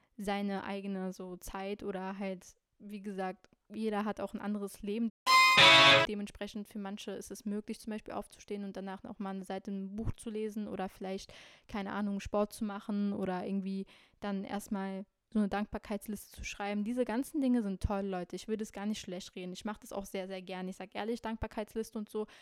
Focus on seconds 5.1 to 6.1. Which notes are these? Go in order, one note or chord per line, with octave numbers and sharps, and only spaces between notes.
C6 D#6
C#3 C#4 E4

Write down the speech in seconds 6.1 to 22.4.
Dementsprechend für manche ist es möglich, zum Beispiel aufzustehen und danach noch mal eine Seite im Buch zu lesen oder vielleicht, keine Ahnung, Sport zu machen oder irgendwie dann erstmal so eine Dankbarkeitsliste zu schreiben. Diese ganzen Dinge sind toll, Leute. Ich würde es gar nicht schlecht reden. Ich mache das auch sehr, sehr gerne. Ich sage ehrlich, Dankbarkeitsliste und so